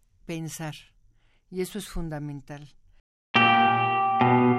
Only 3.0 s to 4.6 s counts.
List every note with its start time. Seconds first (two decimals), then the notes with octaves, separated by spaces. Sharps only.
3.35 A#2 G4
4.21 B2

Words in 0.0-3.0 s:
pensar, y eso es fundamental.